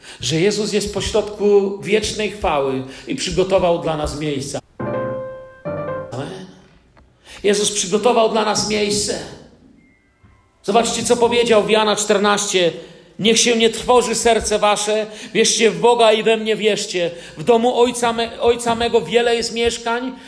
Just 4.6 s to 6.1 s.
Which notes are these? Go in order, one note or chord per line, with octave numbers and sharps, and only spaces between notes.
C2 A#2 G#3 C4 C5
D5
C5
G1 G2 D#3 D5
D5
C5